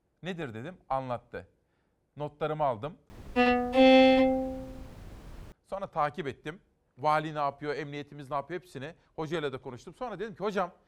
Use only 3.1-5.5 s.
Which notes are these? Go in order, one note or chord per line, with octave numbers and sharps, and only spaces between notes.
B3
C4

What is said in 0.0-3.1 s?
Nedir dedim. Anlattı. Notlarımı aldım.